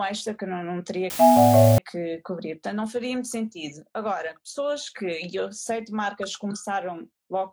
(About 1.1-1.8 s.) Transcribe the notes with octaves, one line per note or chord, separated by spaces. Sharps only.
B3 E5 G#5
A2 D5 F#5
A2 C#5 E5